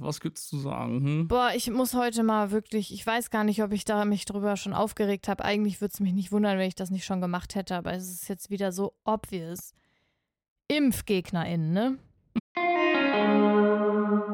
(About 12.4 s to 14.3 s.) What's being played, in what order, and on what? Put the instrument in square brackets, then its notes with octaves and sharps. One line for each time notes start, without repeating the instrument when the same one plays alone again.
[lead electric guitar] F4
D#4
C#4
G#3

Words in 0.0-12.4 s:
Was gibt's zu sagen? Hm? Boah, ich muss heute mal wirklich, ich weiß gar nicht, ob ich da mich drüber schon aufgeregt habe. Eigentlich würde es mich nicht wundern, wenn ich das nicht schon gemacht hätte, aber es ist jetzt wieder so obvious. ImpfgegnerInnen, ne?